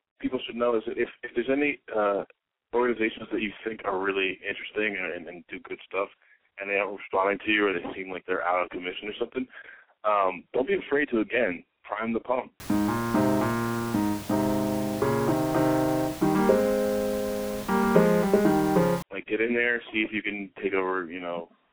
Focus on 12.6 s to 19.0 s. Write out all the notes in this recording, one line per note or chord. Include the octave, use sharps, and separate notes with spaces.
G#2
A#2
G#2 C3
A#2
G#2
G#2 C3
A#2 C#3
C3 D#3
C3 D#3
D#3 G3
G3 A#3
G#3 C4
G3 A#3
A#3
F3 G#3
G3
G#3
D#3 G3
C#3 F3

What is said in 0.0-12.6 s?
people should know is that if if there's any uh, organizations that you think are really interesting and, and do good stuff, and they aren't responding to you, or they seem like they're out of commission or something, um, don't be afraid to again prime the pump.